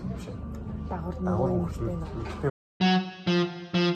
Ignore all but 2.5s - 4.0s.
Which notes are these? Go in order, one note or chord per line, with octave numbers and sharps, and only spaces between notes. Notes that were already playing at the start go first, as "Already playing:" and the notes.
F#3
F3
F3